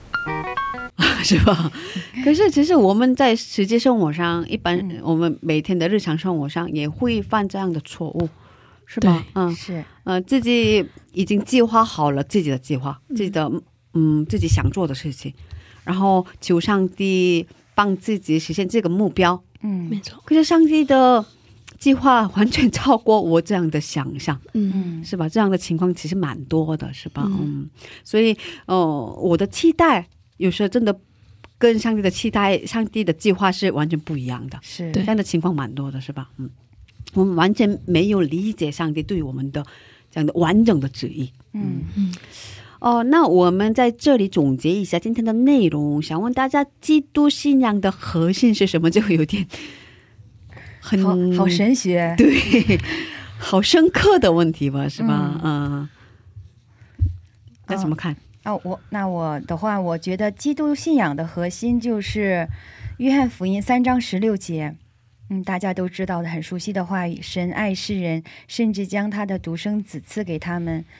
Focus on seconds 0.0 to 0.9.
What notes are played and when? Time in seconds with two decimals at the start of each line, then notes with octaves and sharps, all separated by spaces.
0.14 F6
0.26 D#3 G4 A#4
0.44 F#4 B4
0.57 C#6 G6
0.74 B3 F6